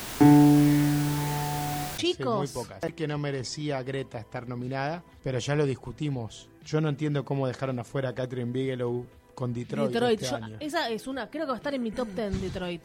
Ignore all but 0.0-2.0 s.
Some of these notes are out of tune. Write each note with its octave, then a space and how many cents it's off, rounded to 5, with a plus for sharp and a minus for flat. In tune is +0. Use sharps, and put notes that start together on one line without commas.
D3 -5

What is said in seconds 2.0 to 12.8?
sí, chicos. muy pocas. Es que no merecía Greta estar nominada, pero ya lo discutimos. Yo no entiendo cómo dejaron afuera a Catherine Bigelow con Detroit, Detroit. este Yo- año. esa es una, creo que va a estar en mi top 10 Detroit.